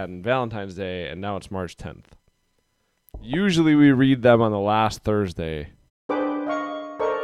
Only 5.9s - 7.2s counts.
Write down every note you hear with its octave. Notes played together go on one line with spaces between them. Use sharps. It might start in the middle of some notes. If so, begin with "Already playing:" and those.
D4 G#4 B4 C5 G5 D6
D#5 F5 C#6
A4 A#4 C5 D5 D#5 C#6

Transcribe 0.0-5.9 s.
and Valentine's Day, and now it's March 10th. Usually we read them on the last Thursday